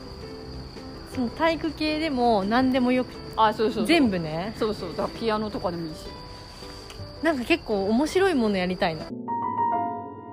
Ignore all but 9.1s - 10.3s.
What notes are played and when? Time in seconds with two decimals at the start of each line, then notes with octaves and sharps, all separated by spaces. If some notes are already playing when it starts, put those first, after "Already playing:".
Already playing: B2 F#3 A3 C4
9.28 A#5
9.42 B5
9.57 A#5
9.72 F5